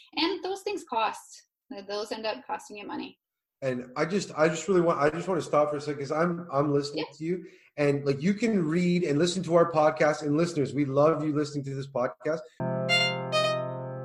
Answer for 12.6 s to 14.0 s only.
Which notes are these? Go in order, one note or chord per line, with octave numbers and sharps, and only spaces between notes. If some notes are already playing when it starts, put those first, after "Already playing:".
Already playing: C3 F3 G#3
F5
D#5